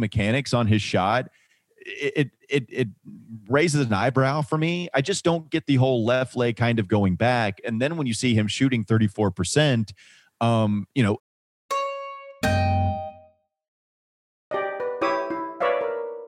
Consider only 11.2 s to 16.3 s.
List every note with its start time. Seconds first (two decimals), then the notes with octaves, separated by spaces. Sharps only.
11.71 C#5
12.43 F#2 G#3 B3 D#5 G5
14.51 G4 D5 D#5
14.80 B4
15.01 E4 G4 C#5 E5 D6 D#6
15.30 E4
15.60 B4 C#5 D5 E5 F5
15.81 A#4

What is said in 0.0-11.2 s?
mechanics on his shot it, it it it raises an eyebrow for me. I just don't get the whole left leg kind of going back. And then when you see him shooting 34%, um, you know,